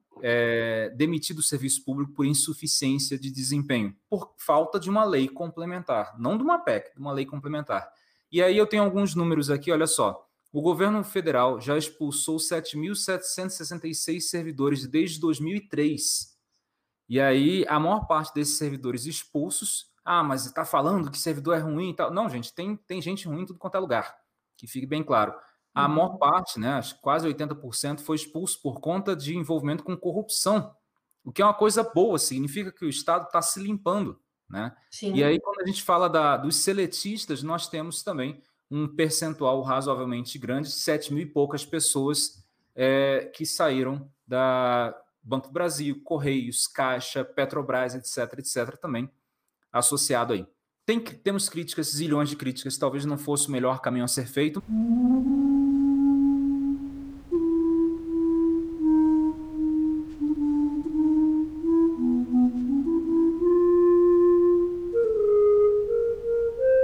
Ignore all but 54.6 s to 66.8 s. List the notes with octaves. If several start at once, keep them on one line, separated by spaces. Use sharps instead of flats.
A3
A#3
B3
C4
C#4
F4
E4
E4
D#4
D#4
D4
D#4
D4
E4
D#4
E4
B3
B3
C#4
E4
E4
F4
A#4
A4
G#4
A#4
A#4
C5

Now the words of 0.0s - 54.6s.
é, demitido do serviço público por insuficiência de desempenho, por falta de uma lei complementar, não de uma PEC, de uma lei complementar. E aí eu tenho alguns números aqui, olha só. O governo federal já expulsou 7.766 servidores desde 2003. E aí, a maior parte desses servidores expulsos ah, mas está falando que servidor é ruim e tal. Não, gente, tem, tem gente ruim em tudo quanto é lugar, que fique bem claro. A uhum. maior parte, né, quase 80%, foi expulso por conta de envolvimento com corrupção, o que é uma coisa boa, significa que o Estado está se limpando. Né? Sim. E aí, quando a gente fala da, dos seletistas, nós temos também um percentual razoavelmente grande, sete mil e poucas pessoas é, que saíram da Banco do Brasil, Correios, Caixa, Petrobras, etc., etc., também associado aí. Tem, temos críticas, zilhões de críticas, talvez não fosse o melhor caminho a ser feito,